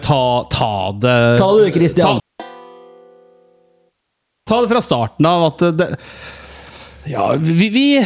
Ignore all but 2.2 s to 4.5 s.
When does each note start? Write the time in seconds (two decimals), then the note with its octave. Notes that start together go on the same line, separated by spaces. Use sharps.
2.40 F3 B3 G4 B4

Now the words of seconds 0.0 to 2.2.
ta, ta det Ta det, Christian.